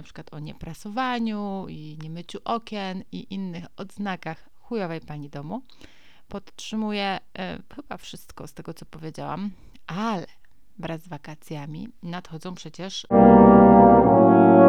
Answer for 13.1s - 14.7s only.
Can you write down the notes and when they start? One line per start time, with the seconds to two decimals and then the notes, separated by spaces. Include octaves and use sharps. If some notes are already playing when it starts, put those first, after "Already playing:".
Already playing: C2 B2 G3 A#3
14.02 A2 F#3 A#3 C#4